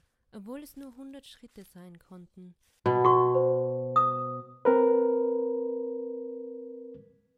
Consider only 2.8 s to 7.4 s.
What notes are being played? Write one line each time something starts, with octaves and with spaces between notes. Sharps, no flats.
B2
F#4 C#6
C5
D#6
C4 A#4 B4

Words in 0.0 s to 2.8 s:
Obwohl es nur hundert Schritte sein konnten,